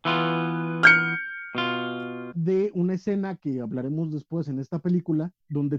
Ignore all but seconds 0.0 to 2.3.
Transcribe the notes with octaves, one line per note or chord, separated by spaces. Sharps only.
E3 B3 F4
F6 G6 C#7
B2 F4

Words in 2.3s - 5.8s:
de una escena que hablaremos después en esta película, donde